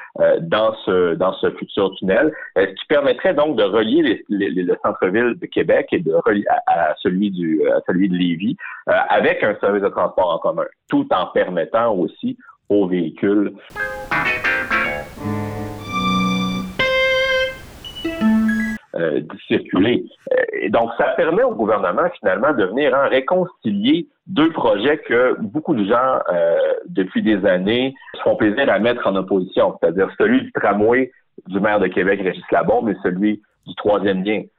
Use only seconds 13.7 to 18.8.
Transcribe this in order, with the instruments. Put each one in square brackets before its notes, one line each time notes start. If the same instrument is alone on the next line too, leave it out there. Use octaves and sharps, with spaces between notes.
[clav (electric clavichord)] G#4 C5
C#3 E3 D4 D#4
F#4 A4 B4 D#5
A#3 C4 D4 F4 G4 A4
A3 A#3 C4 C#4 E4 F4
D2 C#5
[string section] G#2 D3
F#2 B2 D6
[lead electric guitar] C5
[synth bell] F#7
E4
A3
G#6
B6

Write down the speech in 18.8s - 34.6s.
euh, circuler. Et donc, ça permet au gouvernement finalement de venir en réconcilier deux projets que beaucoup de gens, euh, depuis des années, se font plaisir à mettre en opposition, c'est-à-dire celui du tramway du maire de Québec, Régis Labombe, et celui du troisième lien.